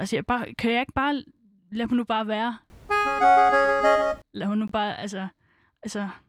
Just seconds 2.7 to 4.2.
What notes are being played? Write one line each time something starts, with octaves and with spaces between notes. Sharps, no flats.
G#4 G#5
C#4
C#4 F#5
G#4
C#4 C#5
G#4
C#4 D#5
C#4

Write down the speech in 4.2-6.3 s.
Lad mig nu bare... Altså, altså